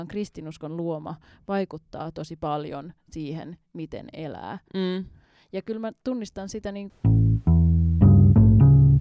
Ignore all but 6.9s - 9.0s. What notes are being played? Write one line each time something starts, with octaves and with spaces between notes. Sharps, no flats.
A1
E2
D2 G2 A#2 C#3
A#1 G#2 A3
D1 C#3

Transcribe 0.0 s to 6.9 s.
on kristinuskon luoma, vaikuttaa tosi paljon siihen, miten elää. Mm. Ja kyllä mä tunnistan sitä niin